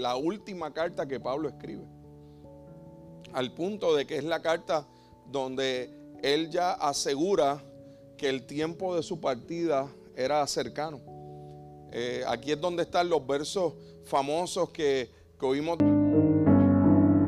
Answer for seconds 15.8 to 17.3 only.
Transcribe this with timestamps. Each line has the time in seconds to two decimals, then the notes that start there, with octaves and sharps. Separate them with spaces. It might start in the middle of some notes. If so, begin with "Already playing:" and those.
Already playing: G#1 D4
16.10 G2 D#3
16.46 G1 C#4
16.84 G2 E3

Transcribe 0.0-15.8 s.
la última carta que Pablo escribe. Al punto de que es la carta donde él ya asegura que el tiempo de su partida era cercano. aquí es donde están los versos famosos que, oímos